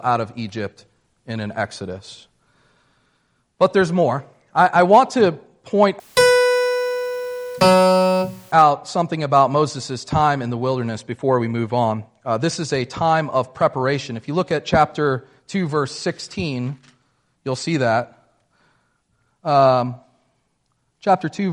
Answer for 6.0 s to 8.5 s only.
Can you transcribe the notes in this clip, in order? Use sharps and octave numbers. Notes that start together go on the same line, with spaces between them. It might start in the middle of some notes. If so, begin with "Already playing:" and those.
B4
F#3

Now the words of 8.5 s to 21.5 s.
out something about Moses' time in the wilderness before we move on. Uh, this is a time of preparation. If you look at chapter 2, verse 16, you'll see that. Um, chapter 2,